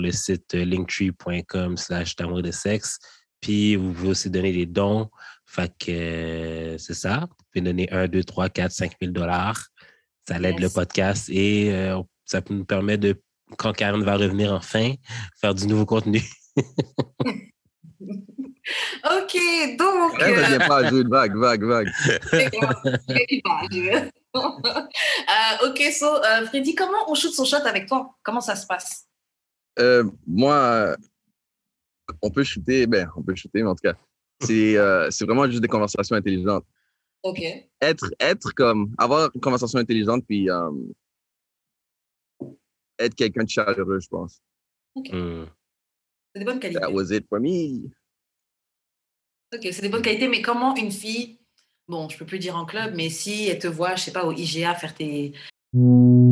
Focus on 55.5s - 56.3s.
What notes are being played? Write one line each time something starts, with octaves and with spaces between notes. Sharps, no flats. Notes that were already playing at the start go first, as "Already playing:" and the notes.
B2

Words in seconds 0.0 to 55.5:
le site euh, linktree.com slash d'amour de sexe. Puis vous pouvez aussi donner des dons. Fait que euh, c'est ça. Vous pouvez donner 1, 2, 3, 4, 5 000 dollars. Ça l'aide Yes. le podcast et euh, ça nous permet de, quand Karen va revenir enfin, faire du nouveau contenu. Ok, donc. Euh, pas. Vague, vague, vague. Euh, ok, so, euh, Freddy, comment on shoot son shot avec toi? Comment ça se passe? Euh, moi, on peut shooter, ben, on peut shooter, mais en tout cas, c'est euh, c'est vraiment juste des conversations intelligentes. Ok. Être, être comme, avoir une conversation intelligente, puis euh, être quelqu'un de chaleureux, je pense. Hmm. C'est des bonnes qualités. That was it for me. Ok, c'est des bonnes qualités, mais comment une fille, bon, je peux plus dire en club, mais si elle te voit, je sais pas, au IGA faire tes,